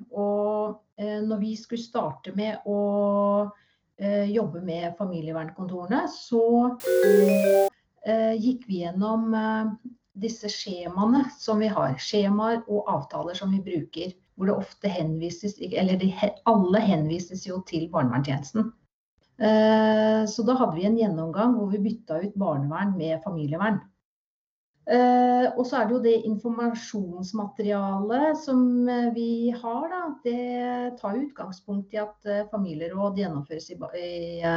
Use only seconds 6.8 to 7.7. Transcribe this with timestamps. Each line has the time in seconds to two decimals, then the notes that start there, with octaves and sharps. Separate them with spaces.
6.84 F#4 A#4 C5
7.02 G3 G4 G#4 B4
7.17 G3 C#5
7.28 D#5
7.42 G4 D5
7.54 G5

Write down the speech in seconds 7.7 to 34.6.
eh, gikk vi gjennom eh, disse skjemaene som vi har. Skjemaer og avtaler som vi bruker. Hvor det ofte henvises, eller de, alle henvises jo til barnevernstjenesten. Eh, så da hadde vi en gjennomgang hvor vi bytta ut barnevern med familievern. Uh, og så er det jo det informasjonsmaterialet som uh, vi har, da. Det tar utgangspunkt i at familieråd gjennomføres i,